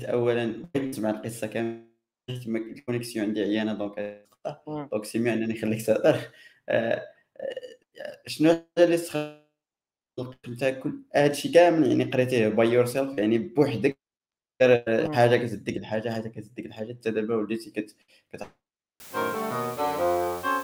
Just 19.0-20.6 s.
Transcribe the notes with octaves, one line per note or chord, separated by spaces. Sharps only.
F#2 A2 D#3 A#4 C5
D3 G3 A3
D#2 B2
F#2 D3
F2
C4 C#4 F#4 A4 C5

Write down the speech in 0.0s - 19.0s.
اولا بغيت نسمع القصة كاملة حيت ال connexion عندي عيانة donc donc c'est mieux أنني نخليك تهضر آه، آه، شنو الحاجة اللي انت كل هادشي كامل يعني قريتيه by yourself يعني بوحدك حاجة كتديك الحاجة حاجة كتديك الحاجة حتى دابا وليتي كت, كت...